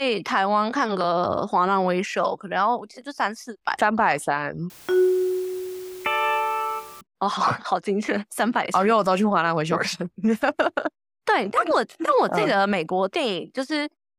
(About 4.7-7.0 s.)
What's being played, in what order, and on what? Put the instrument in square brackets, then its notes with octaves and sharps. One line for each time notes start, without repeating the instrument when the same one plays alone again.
[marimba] F#4
[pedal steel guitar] A4 D5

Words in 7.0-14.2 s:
哦，好好精确，三百哦，因为我都去华南回修看。对，但我但我记嗯得美国电影就是